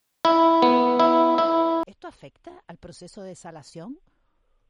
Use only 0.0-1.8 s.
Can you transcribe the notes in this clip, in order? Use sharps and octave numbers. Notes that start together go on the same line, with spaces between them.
E4
B3
E4
E4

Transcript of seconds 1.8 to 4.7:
¿Esto afecta al proceso de desalación?